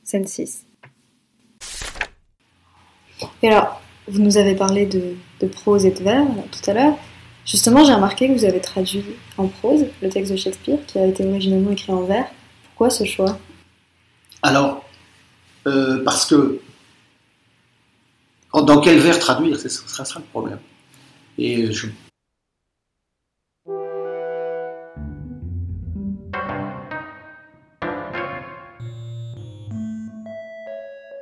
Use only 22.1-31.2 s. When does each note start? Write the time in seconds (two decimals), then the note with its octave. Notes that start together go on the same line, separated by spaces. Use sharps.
23.68 E3 G4
24.05 F#5
24.96 D2
25.10 G1
25.25 B3
25.42 F2
25.69 G#1
25.83 E2
25.95 G3
26.09 F#1
26.33 F#3 G3 F#4 C5
26.49 G2 C3
26.91 D#4
27.82 G#2 E3 F3 D4
28.14 C4 F4 C5 C#5
28.80 A#2
29.37 G#2
29.71 A3
30.26 E5
30.67 C#5